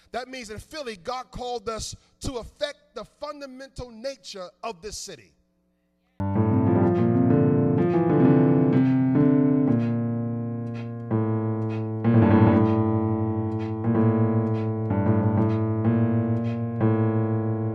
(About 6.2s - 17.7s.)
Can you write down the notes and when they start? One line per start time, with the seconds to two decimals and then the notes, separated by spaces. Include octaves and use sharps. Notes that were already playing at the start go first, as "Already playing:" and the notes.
Already playing: G2
6.35 A2
6.51 C3
6.67 F3
6.75 G3
6.83 F3
6.98 A#2
7.14 C3
7.30 D3
7.78 F3
7.94 E3
8.10 D3
8.20 C3
8.25 D3
8.73 C3
9.15 D3
9.20 C3
9.67 A#2
11.11 A2
12.05 A#2
12.14 A2
12.22 G2
12.30 A2
12.47 G2
12.53 A2
13.84 A#2
13.95 A2
14.90 G2
15.06 A2
15.22 A2
15.37 A2
15.85 A#2
16.81 A2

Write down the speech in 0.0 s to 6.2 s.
That means in Philly, God called us to affect the fundamental nature of this city.